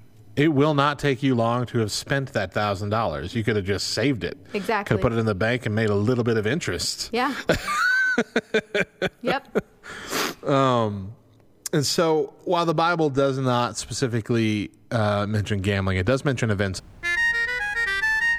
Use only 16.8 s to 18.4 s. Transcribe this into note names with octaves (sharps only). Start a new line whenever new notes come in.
F4
A#5
A#4
B4
G#5
A#4
G4
A5
A#5